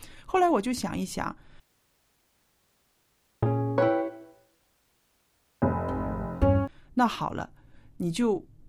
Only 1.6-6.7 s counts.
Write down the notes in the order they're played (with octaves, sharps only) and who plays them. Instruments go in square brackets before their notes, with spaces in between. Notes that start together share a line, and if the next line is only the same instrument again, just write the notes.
[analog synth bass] A#2 [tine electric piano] C#4 G#4
[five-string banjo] E4 G4 C#5 [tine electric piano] B4 G5
[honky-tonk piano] F1
[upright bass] G#1
[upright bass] E2 G2 [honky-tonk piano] C#4